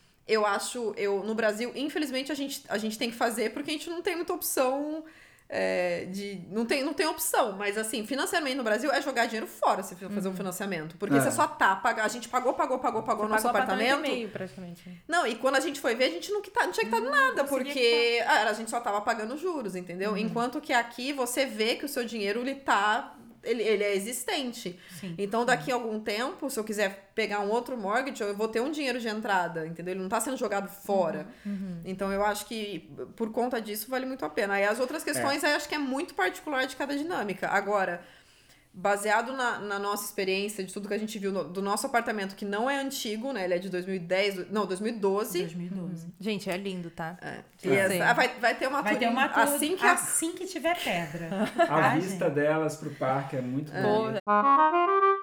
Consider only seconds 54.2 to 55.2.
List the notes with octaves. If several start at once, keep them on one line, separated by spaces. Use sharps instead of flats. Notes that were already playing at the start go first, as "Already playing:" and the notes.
G#3
C#4
D#4
F4
G4
G4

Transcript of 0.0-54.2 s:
eu acho. Eu, no Brasil, infelizmente, a gente, a gente tem que fazer porque a gente não tem muita opção. É, de não tem, não tem opção, mas assim, financeiramente no Brasil é jogar dinheiro fora se fazer um financiamento. Porque É. você só tá pagando. A gente pagou, pagou, pagou, pagou o nosso Pagou apartamento. e meio, praticamente. Não, e quando a gente foi ver, a gente não, quita, não tinha quitado nada, porque ah, a gente só tava pagando juros, entendeu? Enquanto que aqui você vê que o seu dinheiro, ele tá. Ele, ele é existente. Sim. Então, daqui a algum tempo, se eu quiser pegar um outro mortgage, eu vou ter um dinheiro de entrada, entendeu? Ele não tá sendo jogado fora. Então, eu acho que por conta disso vale muito a pena. Aí as outras questões, aí acho que é muito particular de cada dinâmica. Agora, baseado na, na nossa experiência, de tudo que a gente viu no- do nosso apartamento, que não é antigo, né? Ele é de 2010, do- não, 2012. 2012. Gente, é lindo, tá? É. E essa- ah, vai, vai ter uma Vai ter tour uma tour assim que a- assim que tiver pedra. A Tá, vista gente? delas pro parque é muito Pô, bonita.